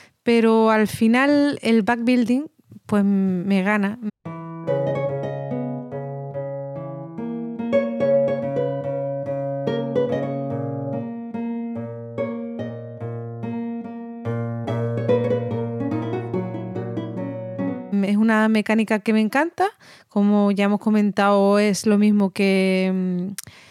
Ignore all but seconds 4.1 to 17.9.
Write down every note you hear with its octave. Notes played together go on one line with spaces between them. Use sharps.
E3
C#3 B4
D#5
C#5
C#3
D#5
B3
C#3
C#3
E3
A#3
A#3
C#5
C#3 C#5
C#5
C#3
B4
C#3
C#3
A#3 A#4
B4
C#3 D#5
C#5
A#2
A#3
A#3
A#2
A#3 C#5
A#2 D#5
A#2
A#3
A#3
A#2
A#2 E5
C#5
A#3 B4
C#5
B4
A#2 A#4
C#4
A#2 D#4
E4
F#4
F#3 F#4
E4
A#2 F#4
E4
F#3 C#4
F#3 C#4
B3